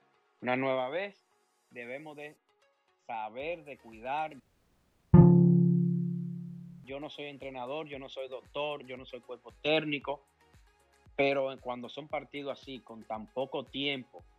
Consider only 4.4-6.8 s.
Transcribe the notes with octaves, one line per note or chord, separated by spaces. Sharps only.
C#3 F3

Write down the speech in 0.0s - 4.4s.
Una nueva vez, debemos de saber, de cuidar.